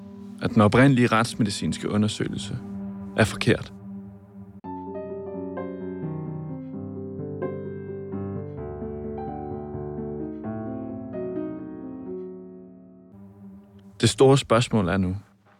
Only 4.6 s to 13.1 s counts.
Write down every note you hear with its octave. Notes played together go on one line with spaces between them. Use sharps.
F#2 A5
G3
D#5
G3
D5
F#2
F#2 C5
F#2
D#3
D#3
C4
G2
G3
D3
G3 C5
G3
G3
G2
D3
D2
A3
A3
G5
D3 F#5
D2
D2
A3
D#4
A2
C4
A2
F#3 D#5
D#4
D#4
C4
F#3